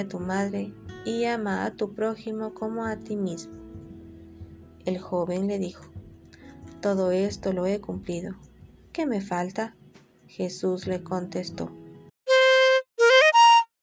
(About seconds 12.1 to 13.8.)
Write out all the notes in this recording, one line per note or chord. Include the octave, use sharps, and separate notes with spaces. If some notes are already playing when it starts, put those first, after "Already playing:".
C5
A#4
C5
D#5
A#5